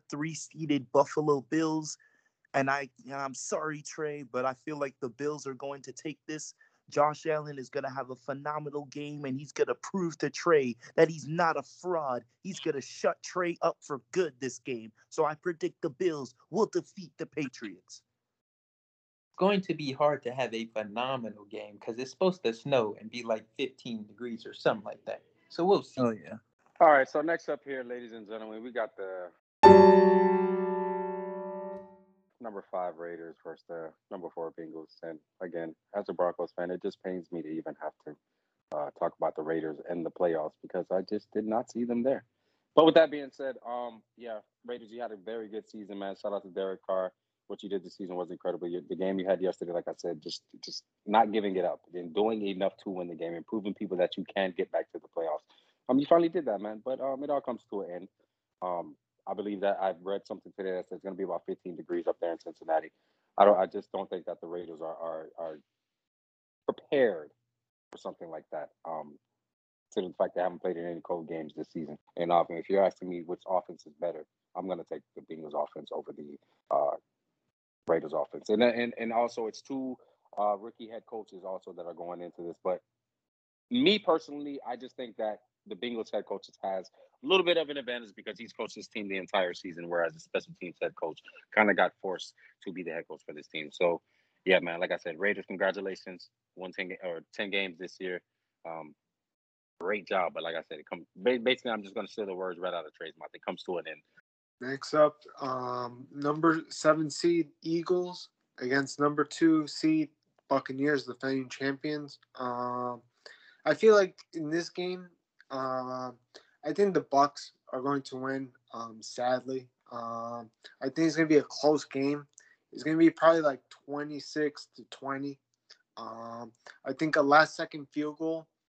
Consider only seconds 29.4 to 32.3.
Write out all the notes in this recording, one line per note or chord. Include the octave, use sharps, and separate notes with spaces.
F#3 G3 A5